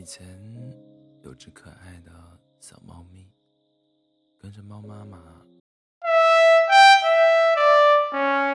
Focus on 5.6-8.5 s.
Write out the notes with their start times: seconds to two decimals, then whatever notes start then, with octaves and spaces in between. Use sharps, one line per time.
6.04 E5
6.69 G5
7.04 E5
7.56 D5
8.13 C#4